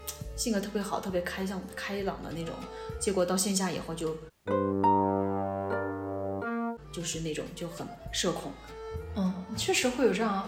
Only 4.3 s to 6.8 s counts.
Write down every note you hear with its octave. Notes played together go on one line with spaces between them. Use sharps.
G2 B4 C5
A#5
A#4 D5
A#3 A#4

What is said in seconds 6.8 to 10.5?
就是那种就很社恐，嗯，确实会有这样。